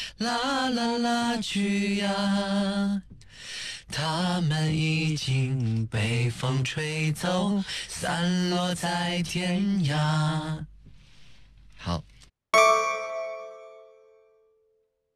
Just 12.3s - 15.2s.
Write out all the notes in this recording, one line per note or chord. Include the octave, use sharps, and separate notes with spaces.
A4 C5 E5 C#6 D6